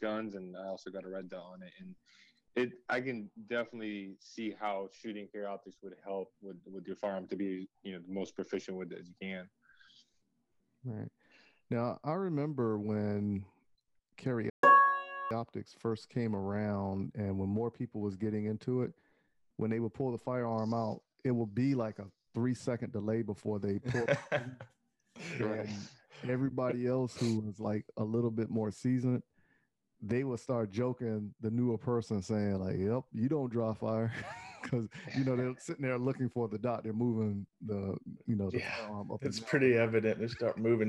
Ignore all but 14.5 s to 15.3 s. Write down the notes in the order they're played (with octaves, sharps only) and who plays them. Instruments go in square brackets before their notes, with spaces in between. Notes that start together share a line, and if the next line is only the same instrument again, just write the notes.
[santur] C#5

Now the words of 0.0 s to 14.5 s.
guns, and I also got a red dot on it. And it, I can definitely see how shooting carry optics would help with with your firearm to be, you know, the most proficient with it as you can. Right. Now, I remember when Carry